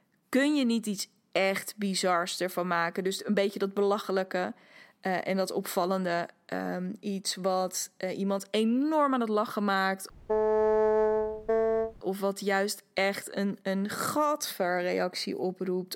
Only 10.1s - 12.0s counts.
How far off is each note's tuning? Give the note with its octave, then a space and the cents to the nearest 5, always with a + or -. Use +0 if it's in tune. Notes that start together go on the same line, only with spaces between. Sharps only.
A3 -35
A3 +25